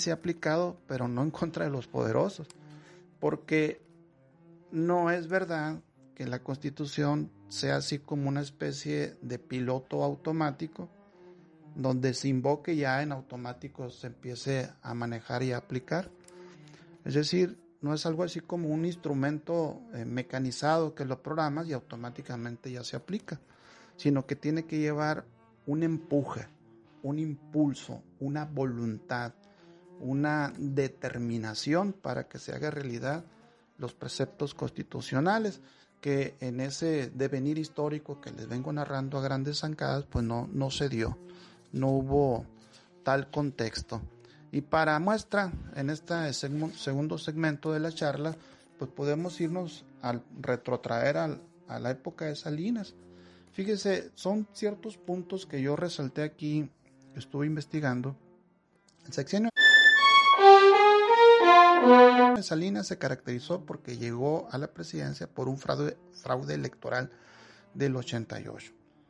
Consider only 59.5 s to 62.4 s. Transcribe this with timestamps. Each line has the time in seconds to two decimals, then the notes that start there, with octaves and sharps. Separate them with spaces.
59.61 A6
60.00 C#6
60.38 G4
60.76 G#4
61.10 A#4
61.44 F4
61.83 B3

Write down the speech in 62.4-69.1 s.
de Salinas se caracterizó porque llegó a la presidencia por un fraude, fraude electoral del 88,